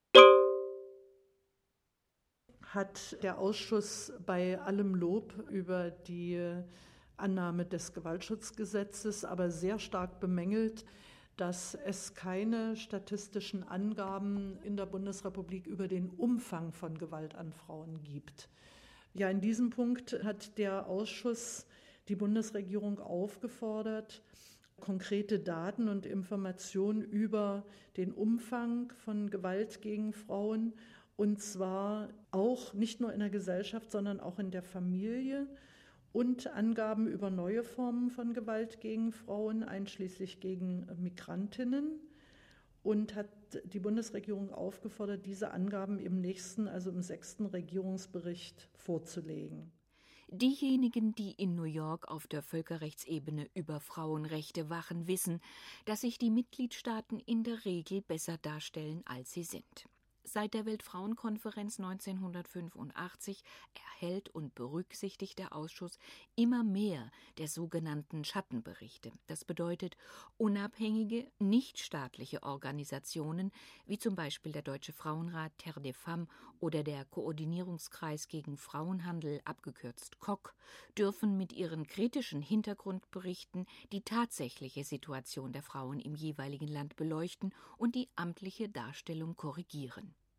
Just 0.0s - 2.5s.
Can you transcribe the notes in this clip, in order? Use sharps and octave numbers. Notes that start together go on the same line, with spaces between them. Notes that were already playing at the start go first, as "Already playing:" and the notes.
G4 C5 D5 C6 D#6 D7